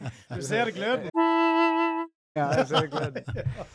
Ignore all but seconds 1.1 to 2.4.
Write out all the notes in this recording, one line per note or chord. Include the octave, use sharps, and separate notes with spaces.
E4 A5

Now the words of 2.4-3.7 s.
Ja, jeg ser gløden.